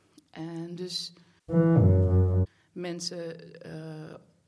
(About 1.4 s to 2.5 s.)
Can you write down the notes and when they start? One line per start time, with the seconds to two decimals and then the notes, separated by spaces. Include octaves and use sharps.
1.50 E3
1.79 F#2
2.09 F#2